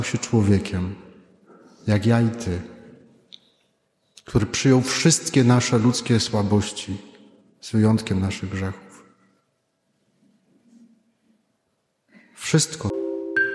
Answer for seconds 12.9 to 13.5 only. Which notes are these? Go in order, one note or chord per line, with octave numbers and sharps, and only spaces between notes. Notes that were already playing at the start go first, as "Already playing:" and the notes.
Already playing: E4 G4 C5
G6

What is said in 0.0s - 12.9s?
się człowiekiem, jak ja i Ty, który przyjął wszystkie nasze ludzkie słabości, z wyjątkiem naszych grzechów. Wszystko